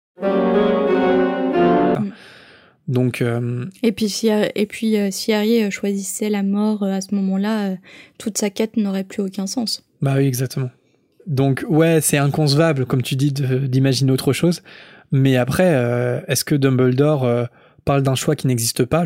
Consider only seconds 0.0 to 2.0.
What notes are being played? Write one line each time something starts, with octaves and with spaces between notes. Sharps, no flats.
F#3 G3 A#3 C#4 G4
G#3 G#4
F#3 G3 C4 F#4
D3 F3 F#3 B3 D4 F4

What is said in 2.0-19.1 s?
hein. Mm. Donc, euh, Et puis si, et puis, euh, si Harry euh, choisissait la mort euh, à ce moment-là, euh, toute sa quête n'aurait plus aucun sens. Bah oui, exactement. Donc ouais, c'est inconcevable, comme tu dis, d'imaginer autre chose. Mais après, euh, est-ce que Dumbledore euh, parle d'un choix qui n'existe pas?